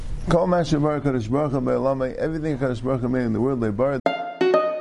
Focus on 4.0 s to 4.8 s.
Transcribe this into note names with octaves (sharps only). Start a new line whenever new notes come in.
F5
F#4
D#5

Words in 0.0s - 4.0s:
Kol Masha Bar Kadosh Baruch Hu everything Kadosh Baruch Hu made in the world, Le'bar